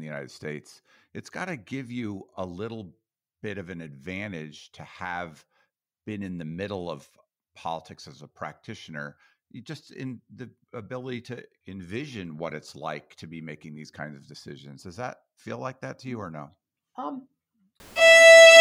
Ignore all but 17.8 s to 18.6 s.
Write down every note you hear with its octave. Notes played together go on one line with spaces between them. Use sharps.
E5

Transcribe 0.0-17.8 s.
united states it's got to give you a little bit of an advantage to have been in the middle of politics as a practitioner just in the ability to envision what it's like to be making these kinds of decisions. Does that feel like that to you or no? Um,